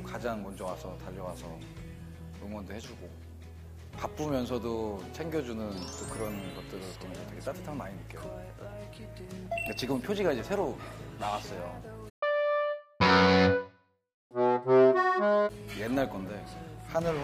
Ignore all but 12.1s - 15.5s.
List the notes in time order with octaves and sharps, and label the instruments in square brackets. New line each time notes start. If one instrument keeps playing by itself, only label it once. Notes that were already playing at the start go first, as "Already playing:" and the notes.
[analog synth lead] D5
[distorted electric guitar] F#2 [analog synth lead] B4
[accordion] B2
C3
F#4
G#3